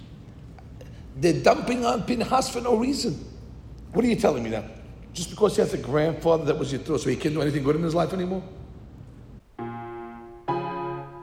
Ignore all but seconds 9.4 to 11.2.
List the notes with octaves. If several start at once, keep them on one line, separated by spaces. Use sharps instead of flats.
A#2
C#3 F3 G#5 B5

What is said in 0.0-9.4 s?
they're dumping on Pinhas for no reason. What are you telling me now? Just because he has a grandfather that was your Yitro, so he can't do anything good in his life anymore?